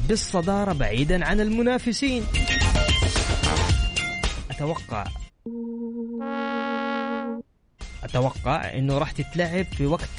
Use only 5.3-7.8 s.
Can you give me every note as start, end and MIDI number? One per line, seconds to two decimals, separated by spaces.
5.46 7.40 58
6.20 7.35 61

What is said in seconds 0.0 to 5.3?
بالصدارة بعيدا عن المنافسين. أتوقع